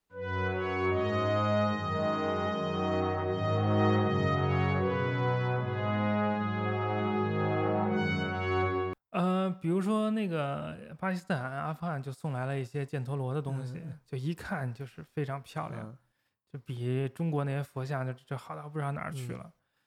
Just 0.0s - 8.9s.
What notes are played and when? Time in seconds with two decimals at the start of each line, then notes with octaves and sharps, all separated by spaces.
0.12 F#2 F#3 B4
0.51 C#5
0.90 G#2 G#3 D#5
1.67 F#2 D#3 G#3
2.45 F#2 D#3 F#3
3.22 G#2 D#3 F#3 D#5
3.61 D#5
4.00 F#2 C#3 F#3 D#5
4.39 C#5
4.77 B2 F#3 B4
5.54 G#2 G#3 G#4
6.32 G#2 F#3
7.10 G#2 D#3 F#3
7.87 F#2 F#3 F#5
8.26 C#5